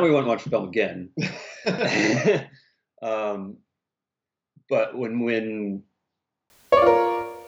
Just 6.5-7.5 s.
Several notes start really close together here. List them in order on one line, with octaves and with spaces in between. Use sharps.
C#5 D5 F4 A#4